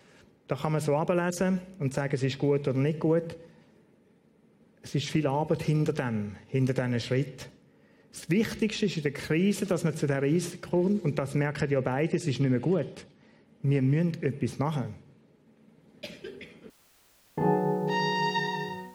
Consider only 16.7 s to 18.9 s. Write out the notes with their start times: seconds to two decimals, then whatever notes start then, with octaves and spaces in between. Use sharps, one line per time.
17.37 D#3 F#3 B3 G#4 A5
17.89 A#5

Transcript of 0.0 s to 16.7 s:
Da kann man so ablesen und sagen, es ist gut oder nicht gut. Es ist viel Arbeit hinter dem, hinter diesen Schritt. Das Wichtigste ist in der Krise, dass man zu der Reise kommt, und das merken ja beide, es ist nicht mehr gut. Wir müssen etwas machen.